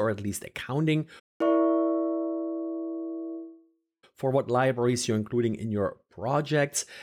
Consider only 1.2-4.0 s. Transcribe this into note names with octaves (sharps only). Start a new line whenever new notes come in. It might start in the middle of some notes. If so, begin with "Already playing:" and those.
E4 A#4 D5 E5 C#6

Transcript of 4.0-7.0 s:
for what libraries you're including in your projects.